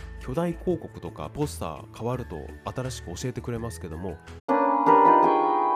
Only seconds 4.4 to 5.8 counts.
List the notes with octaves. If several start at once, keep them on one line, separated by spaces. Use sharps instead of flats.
A#3 C#4 D4 B4
D4 G4 A#4 B4
D#4 F4 B5
G#4 G5 C#6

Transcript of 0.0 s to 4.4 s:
巨大広告とかポスター変わると新しく教えてくれますけども